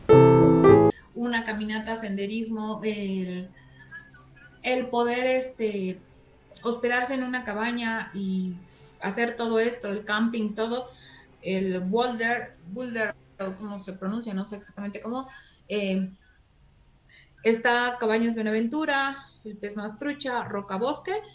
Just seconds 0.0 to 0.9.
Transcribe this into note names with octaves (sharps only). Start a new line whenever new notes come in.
C3 E3 A4
E3
C3
G4
A2 E3 G#4